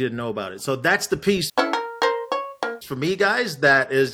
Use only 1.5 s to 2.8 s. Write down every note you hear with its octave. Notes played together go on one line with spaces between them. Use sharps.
C#4 E4 A4
A#4
A#4 C5
C#5
A#3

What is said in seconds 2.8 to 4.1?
for me, guys, that is